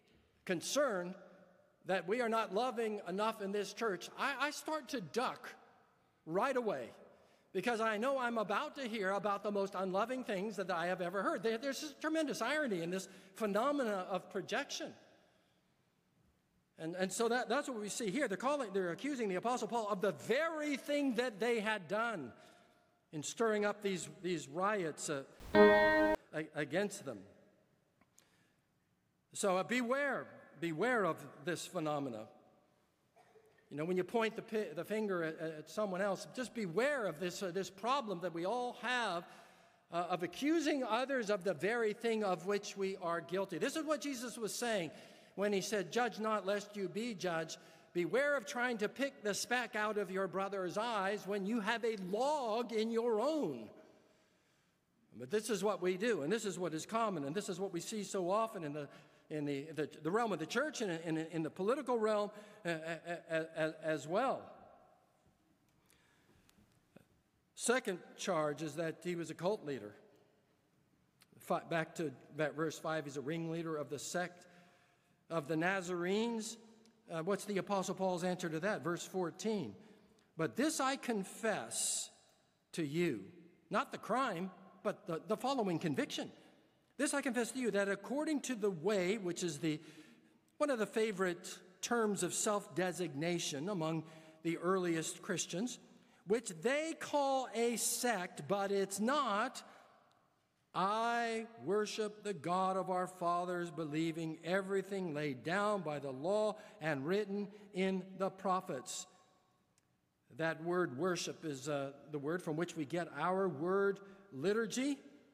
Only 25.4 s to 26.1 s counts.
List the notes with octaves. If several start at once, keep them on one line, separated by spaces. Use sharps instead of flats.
G#3 D#4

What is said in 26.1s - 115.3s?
against them. So uh, beware, beware of this phenomena. You know, when you point the, the finger at, at, someone else, just beware of this, uh, this problem that we all have uh, of accusing others of the very thing of which we are guilty. This is what Jesus was saying when he said, Judge not, lest you be judged. Beware of trying to pick the speck out of your brother's eyes when you have a log in your own. But this is what we do, and this is what is common, and this is what we see so often in the in the, the, the realm of the church and in, in, the political realm uh, uh, as well. Second charge is that he was a cult leader. back to verse 5, he's a ringleader of the sect of the Nazarenes. Uh, what's the Apostle Paul's answer to that? Verse 14. But this I confess to you, not the crime, but the, the following conviction. This I confess to you that according to the way, which is the one of the favorite terms of self designation among the earliest Christians, which they call a sect, but it's not. I worship the God of our fathers, believing everything laid down by the law and written in the prophets. That word worship is uh, the word from which we get our word liturgy.